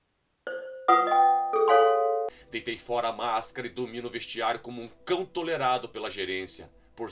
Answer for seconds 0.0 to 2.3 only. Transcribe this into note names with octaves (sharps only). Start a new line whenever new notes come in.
C5
F4 B4 F#5 D#6
D#5 G5
G#4 A4
A4 C#5 F5 G#5 C6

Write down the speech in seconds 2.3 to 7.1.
Deitei fora a máscara e domino o vestiário como um cão tolerado pela gerência, por